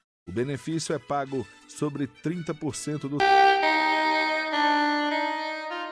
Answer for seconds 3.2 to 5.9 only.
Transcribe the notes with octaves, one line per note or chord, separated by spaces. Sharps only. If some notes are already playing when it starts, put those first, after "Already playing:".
Already playing: G4
D#4
D4
D#4
F4